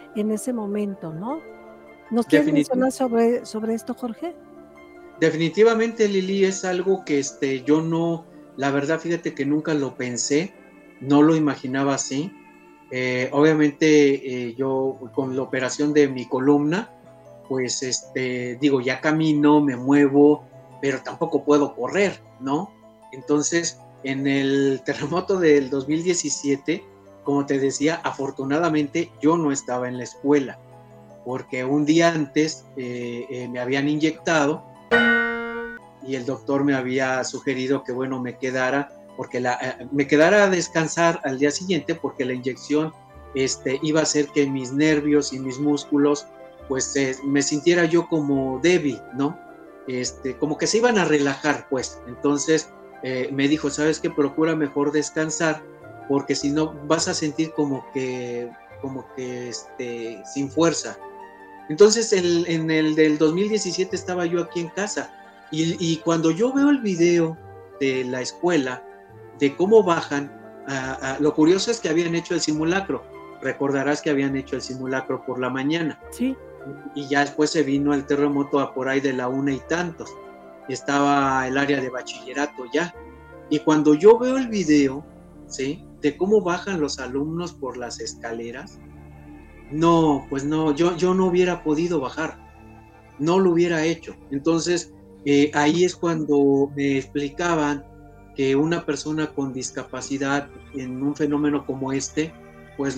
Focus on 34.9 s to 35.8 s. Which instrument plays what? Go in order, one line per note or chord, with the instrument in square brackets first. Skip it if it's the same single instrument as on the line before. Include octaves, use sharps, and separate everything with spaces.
[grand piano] A#3 F#6 A#6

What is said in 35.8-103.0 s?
y el doctor me había sugerido que, bueno, me quedara, porque la, eh, me quedara a descansar al día siguiente, porque la inyección este, iba a hacer que mis nervios y mis músculos, pues me sintiera yo como débil, ¿no? Este, como que se iban a relajar, pues. Entonces me dijo, ¿sabes qué? Procura mejor descansar porque si no vas a sentir como que, como que este, sin fuerza. Entonces en el del 2017 estaba yo aquí en casa y, cuando yo veo el video de la escuela, de cómo bajan, lo curioso es que habían hecho el simulacro. Recordarás que habían hecho el simulacro por la mañana. Sí. Y ya después se vino el terremoto a por ahí de la una y tantos. Estaba el área de bachillerato ya. Y cuando yo veo el video, ¿sí? de cómo bajan los alumnos por las escaleras, no, pues no, yo, yo no hubiera podido bajar, no lo hubiera hecho. Entonces, eh, ahí es cuando me explicaban que una persona con discapacidad en un fenómeno como este, pues